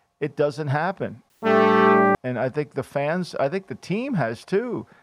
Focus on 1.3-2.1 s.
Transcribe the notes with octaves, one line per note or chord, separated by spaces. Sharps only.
A2 G3 A3 D4 G4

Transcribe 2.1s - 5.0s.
And I think the fans, I think the team has too.